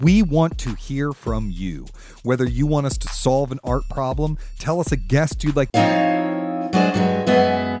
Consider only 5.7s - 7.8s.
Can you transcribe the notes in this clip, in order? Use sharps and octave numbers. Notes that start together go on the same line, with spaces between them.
F3 C4 D#4 E4 C#5 F5
F#3 G#3 D4 C5
G2 F#3 G#3
F#2 G#3 B3 E5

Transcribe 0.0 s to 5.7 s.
We want to hear from you. Whether you want us to solve an art problem, tell us a guest you'd like